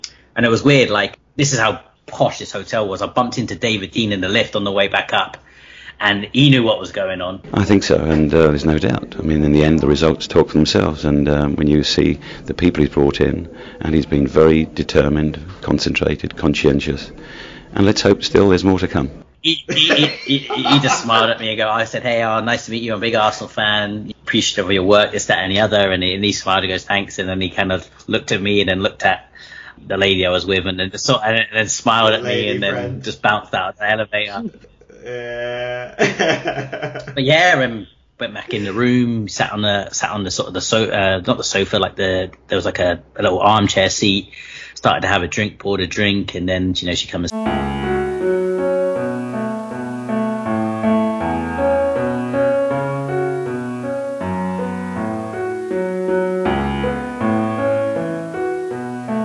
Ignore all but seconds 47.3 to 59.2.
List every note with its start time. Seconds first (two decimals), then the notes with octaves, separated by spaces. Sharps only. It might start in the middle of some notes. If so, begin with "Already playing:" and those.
Already playing: A3
47.46 C#2
47.83 F#4
48.21 F#3
48.58 C#4
48.95 B2
49.33 A3
49.71 B2
50.09 A3
50.46 A2
50.83 A3
51.20 E2
51.58 C#4
51.95 B2
52.33 C#4
52.71 C#3
53.08 F#4
53.46 B2
53.83 C#4
54.21 F#2
54.59 B3
54.96 A2
55.33 F#4
55.71 F#3
56.08 F#3
56.45 C#2
56.83 B3
57.20 A2
57.58 C#4
57.96 E3
58.34 F#4
58.71 B2
59.08 A3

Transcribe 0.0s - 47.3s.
And it was weird. Like this is how posh this hotel was. I bumped into David Dean in the lift on the way back up, and he knew what was going on. I think so, and uh, there's no doubt. I mean, in the end, the results talk for themselves. And um, when you see the people he's brought in, and he's been very determined, concentrated, conscientious, and let's hope still there's more to come. he, he, he, he, he just smiled at me and go, I said, hey, oh, nice to meet you. I'm a big Arsenal fan. Appreciative of your work, this, that, and the other. And he, and he smiled and goes, thanks. And then he kind of looked at me and then looked at the lady I was with and then just sort and then smiled at me Lady and then just bounced out of the elevator. Yeah. but yeah, and went back in the room, sat on the sat on the sort of the so uh, not the sofa, like the there was like a, a little armchair seat, started to have a drink, poured a drink, and then you know she come and